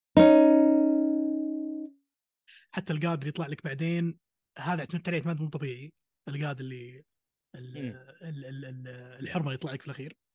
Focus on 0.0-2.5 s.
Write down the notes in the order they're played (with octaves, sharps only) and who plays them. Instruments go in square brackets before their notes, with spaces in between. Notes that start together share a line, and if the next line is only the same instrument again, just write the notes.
[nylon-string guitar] C#4 D#4